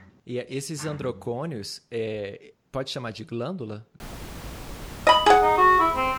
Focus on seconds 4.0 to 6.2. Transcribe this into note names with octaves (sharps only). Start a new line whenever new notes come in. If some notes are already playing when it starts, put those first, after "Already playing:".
D#5 B5
G#4 F#5
D#4
F#4
E4
C4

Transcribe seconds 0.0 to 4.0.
E esses androcônios, é, pode chamar de glândula?